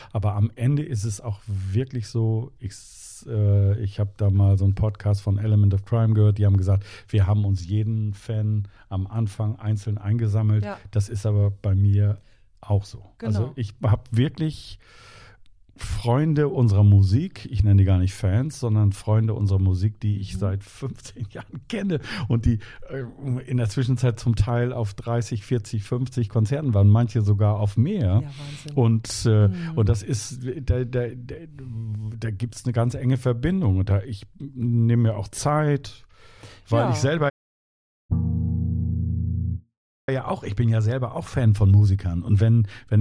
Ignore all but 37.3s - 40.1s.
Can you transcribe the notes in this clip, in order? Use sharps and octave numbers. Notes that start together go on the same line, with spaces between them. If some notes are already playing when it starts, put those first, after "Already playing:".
F2 A#2 E3 A#3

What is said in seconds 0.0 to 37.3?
Aber am Ende ist es auch wirklich so, ich, äh, ich habe da mal so einen Podcast von Element of Crime gehört, die haben gesagt, wir haben uns jeden Fan am Anfang einzeln eingesammelt. Ja. Das ist aber bei mir auch so. Genau. Also ich habe wirklich Freunde unserer Musik, ich nenne die gar nicht Fans, sondern Freunde unserer Musik, die ich Mhm. seit 15 Jahren kenne und die äh, in der Zwischenzeit zum Teil auf 30, 40, 50 Konzerten waren, manche sogar auf mehr. Ja. Und, äh, Mhm. und das ist, da, da, da, da gibt es eine ganz enge Verbindung. Und da, ich nehme mir auch Zeit, weil Ja. ich selber